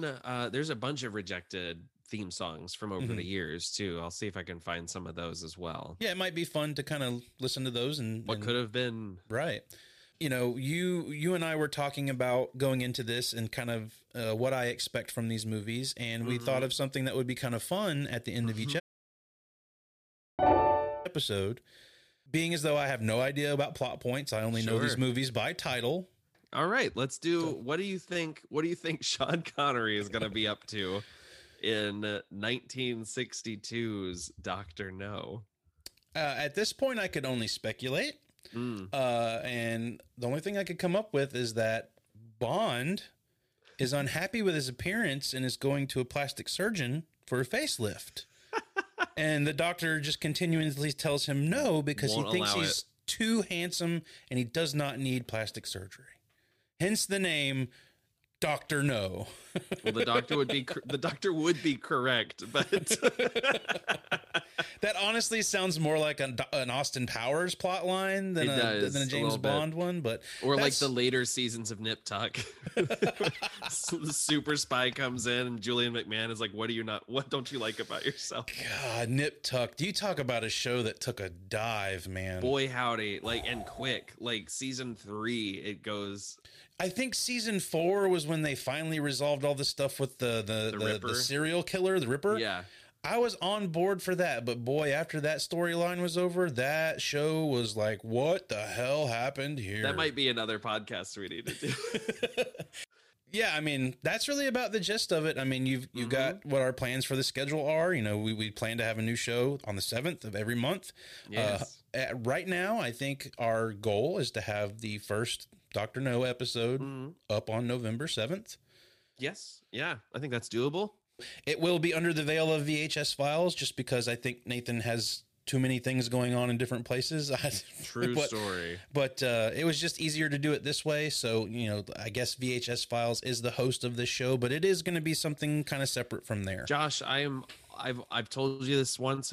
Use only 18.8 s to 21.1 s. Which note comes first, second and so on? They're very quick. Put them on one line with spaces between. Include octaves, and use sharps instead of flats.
F#5 D5 A5 A4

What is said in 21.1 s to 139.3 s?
episode. Being as though I have no idea about plot points, I only know these movies by title. All right, let's do. What do you think? What do you think Sean Connery is going to be up to in uh, 1962's Doctor No? Uh, at this point, I could only speculate, Mm. uh, and the only thing I could come up with is that Bond is unhappy with his appearance and is going to a plastic surgeon for a facelift. and the doctor just continuously tells him no because Won't he thinks he's too handsome and he does not need plastic surgery. Hence the name Doctor No. Well, the doctor would be the doctor would be correct, but That honestly sounds more like an, an Austin Powers plot line than, a, than a a James bit. Bond one, but or like the later seasons of Nip Tuck. So the super spy comes in, and Julian McMahon is like, "What do you not? What don't you like about yourself?" God, Nip Tuck. Do you talk about a show that took a dive, man? Boy, howdy! Like and quick, like season three, it goes. I think season four was when they finally resolved all the stuff with the the, The the, the, serial killer, the Ripper. Yeah, I was on board for that, but boy, after that storyline was over, that show was like, what the hell happened here? that might be another podcast we need to do. Yeah, I mean, that's really about the gist of it. I mean, you've you've Mm-hmm. got what our plans for the schedule are. You know, we, we plan to have a new show on the seventh of every month. Yes. Uh, at, right now, I think our goal is to have the first Doctor No episode Mhm. up on November seventh. Yes, yeah, I think that's doable. It will be under the veil of VHS files, just because I think Nathan has too many things going on in different places. True But- story. but uh, it was just easier to do it this way. So, you know, I guess VHS Files is the host of this show, but it is going to be something kind of separate from there. Josh, I am. I've I've told you this once.